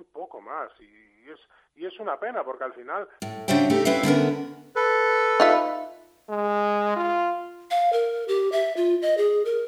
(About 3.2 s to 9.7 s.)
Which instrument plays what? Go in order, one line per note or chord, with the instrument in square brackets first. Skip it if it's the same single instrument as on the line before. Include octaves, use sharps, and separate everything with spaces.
[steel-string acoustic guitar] A2
C#3 D4 F#4 C5 E5 G5
A3 D#4 G4
C4 C#4 E4 B4 E5 F5
D3 B3 C#4 A#4
[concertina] A4 B4
[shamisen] D#4 F4 E5
[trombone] G#3
F4
[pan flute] F5
A#4
G4
E5
F4
D#5
G#4
A#4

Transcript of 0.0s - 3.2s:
poco más. Y, es, y es una pena porque al final...